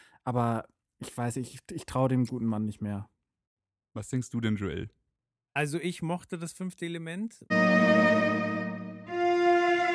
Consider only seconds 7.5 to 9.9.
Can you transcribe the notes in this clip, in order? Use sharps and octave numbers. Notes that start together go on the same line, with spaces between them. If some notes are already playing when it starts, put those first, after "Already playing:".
Already playing: A2 F#3 A#3 D#4 D#5
F4 F5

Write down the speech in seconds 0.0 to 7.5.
aber ich weiß, ich, ich traue dem guten Mann nicht mehr. Was denkst du denn, Joel? Also ich mochte das fünfte Element.